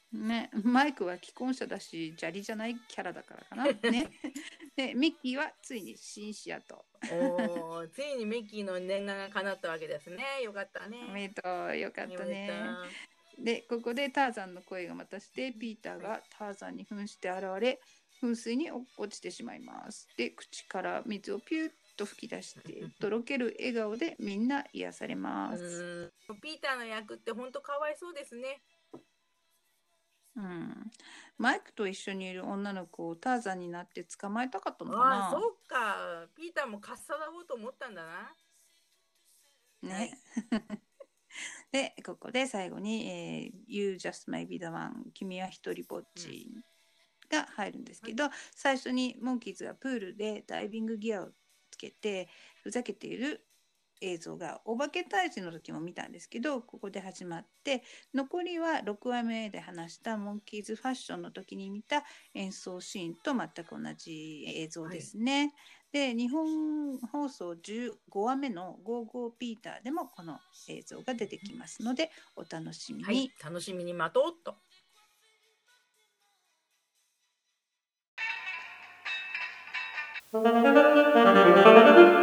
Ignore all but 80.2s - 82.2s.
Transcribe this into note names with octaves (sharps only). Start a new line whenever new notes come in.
A3
A#3
A#3
C#4
D4
D4
A#3
G3
G3
F3
G3
A3
A#3
D4
F4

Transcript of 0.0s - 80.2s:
ね、マイクは既婚者だし砂利じゃないキャラだからかな。ね、でミッキーはついにシンシアと。おーついにミッキーの念願が叶ったわけですねよかったねおめでとうよかったねと。でここでターザンの声がまたしてピーターがターザンに扮して現れ噴水に落っこちてしまいます。で口から水をピュッと吹き出して とろける笑顔でみんな癒されまうす。うん。ピーターの役って本当かわいそうですね。うん、マイクと一緒にいる女の子をターザンになって捕まえたかったのかな。ああそうか。ピーターもかっさらおうと思ったんだな。ね。で、ここで最後に、えー You just may be the one 君は一人ぼっち が入るんですけど、最初にモンキーズがプールでダイビングギアをつけてふざけている 映像がお化け退治の時も見たんですけどここで始まって残りは6話目で話したモンキーズファッションの時に見た 演奏シーンと全く同じ映像ですね。で日本放送15話目の「ゴーゴーピーター」でもこの映像が出てきますのでお楽しみに。はい、楽しみに待とうっと。